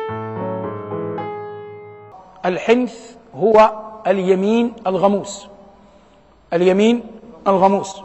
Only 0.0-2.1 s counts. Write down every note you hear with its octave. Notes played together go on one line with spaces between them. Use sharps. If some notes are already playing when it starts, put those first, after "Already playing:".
Already playing: A4
A2
F#3 C#4
G#2
E3 G#3
G#4